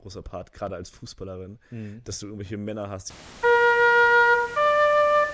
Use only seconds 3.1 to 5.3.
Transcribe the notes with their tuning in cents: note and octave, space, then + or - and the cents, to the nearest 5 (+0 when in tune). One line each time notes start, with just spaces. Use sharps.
A#4 +35
D5 +15